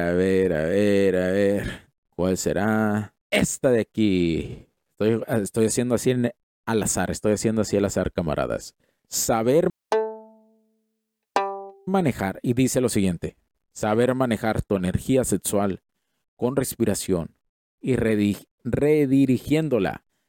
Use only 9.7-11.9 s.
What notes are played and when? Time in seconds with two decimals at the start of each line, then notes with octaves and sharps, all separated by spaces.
9.92 A3
11.36 G3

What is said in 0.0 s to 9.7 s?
a ver, a ver, a ver. ¿Cuál será? Esta de aquí. Estoy, estoy haciendo así al azar, estoy haciendo así al azar, camaradas. Saber